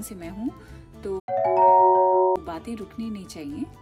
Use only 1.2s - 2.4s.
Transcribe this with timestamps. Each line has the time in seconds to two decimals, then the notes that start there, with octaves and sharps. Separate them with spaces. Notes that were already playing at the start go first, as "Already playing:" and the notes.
1.28 C#5 F#5
1.37 E5
1.45 F#4 G#5
1.57 C#5 A#5
1.67 F#5
1.79 F#4
1.95 C#5
2.13 F#4